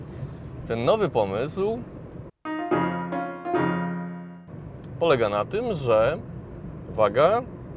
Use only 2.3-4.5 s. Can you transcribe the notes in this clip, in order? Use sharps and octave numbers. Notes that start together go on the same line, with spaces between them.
D#4
F4
F2 C#3 F3 D#4 G#4
C#4 F4
F4
F2 C#3 F3 D#4